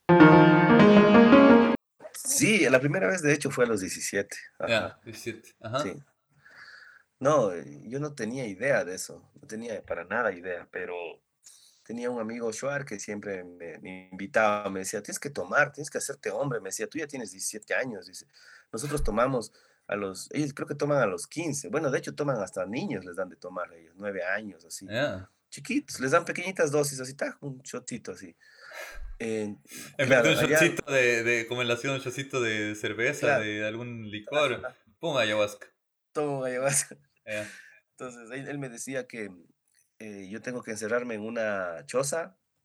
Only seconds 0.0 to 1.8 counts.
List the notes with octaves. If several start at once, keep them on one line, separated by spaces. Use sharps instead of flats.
F3
D#3
F3
A#3
G#3
G#3
A#3
C#4
A#3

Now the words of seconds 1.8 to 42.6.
Sí, la primera vez de hecho fue a los 17. Ya, 17. Ajá. Sí. No, yo no tenía idea de eso, no tenía para nada idea, pero tenía un amigo Shuar que siempre me, invitaba, me decía, tienes que tomar, tienes que hacerte hombre, me decía, tú ya tienes 17 años, dice, nosotros tomamos a los, ellos creo que toman a los 15, bueno, de hecho toman hasta niños, les dan de tomar ellos, 9 años, así, chiquitos, les dan pequeñitas dosis, así, está un shotito así. en vez de un shotcito de, de, como en la ciudad, un shotcito de cerveza, de algún licor, pum, ayahuasca. Tomo ayahuasca. Entonces, él, me decía que eh, yo tengo que encerrarme en una choza